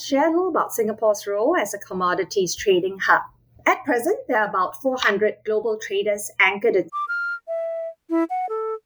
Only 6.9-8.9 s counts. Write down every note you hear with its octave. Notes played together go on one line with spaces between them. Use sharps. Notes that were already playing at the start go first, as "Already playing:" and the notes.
D6
F6
E5
E4
F#5
A4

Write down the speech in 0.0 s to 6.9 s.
share a little about Singapore's role as a commodities trading hub. At present, there are about 400 global traders anchored in